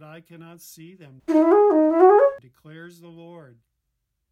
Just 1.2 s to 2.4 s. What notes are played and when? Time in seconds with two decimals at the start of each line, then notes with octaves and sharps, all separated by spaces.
1.28 E4
1.33 D#4
1.42 E4
1.52 G#4
1.71 D#4
1.91 E4
2.00 F#4
2.10 G#4
2.19 C#5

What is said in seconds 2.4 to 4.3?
declares the Lord?